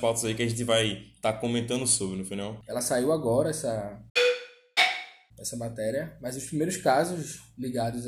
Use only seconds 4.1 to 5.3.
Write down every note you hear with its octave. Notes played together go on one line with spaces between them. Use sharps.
B4
F#5